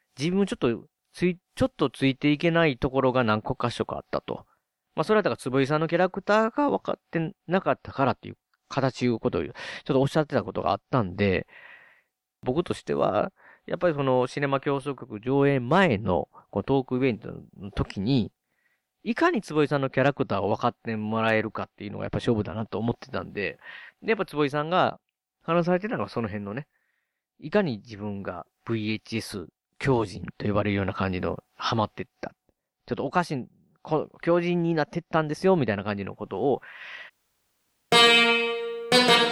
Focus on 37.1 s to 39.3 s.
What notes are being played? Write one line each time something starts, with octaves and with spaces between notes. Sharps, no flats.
A#3
B3
A#3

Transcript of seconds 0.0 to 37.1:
自分ちょっと、つい、ちょっとついていけないところが何個か所かあったと。まあ、それはだから、坪井さんのキャラクターが分かってなかったからっていう形いうことを、ちょっとおっしゃってたことがあったんで、僕としては、やっぱりそのシネマ競争局上映前のこのトークイベントの時に、いかに坪井さんのキャラクターを分かってもらえるかっていうのがやっぱ勝負だなと思ってたんで、で、やっぱ坪井さんが話されてたのはその辺のね、いかに自分が VHS 狂人と呼ばれるような感じのハマってった。ちょっとおかしい、狂人になってったんですよ、みたいな感じのことを、